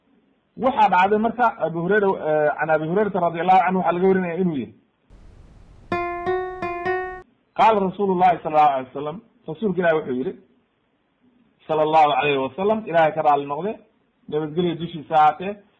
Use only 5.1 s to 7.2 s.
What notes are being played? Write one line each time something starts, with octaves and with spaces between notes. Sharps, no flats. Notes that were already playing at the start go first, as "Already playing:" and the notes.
F4
F#4
F4
F#4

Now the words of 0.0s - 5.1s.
waxaa dhacday marka abi hurayra can abi hurayrata radi allahu canhu waxaa laga warinaya inuu yihi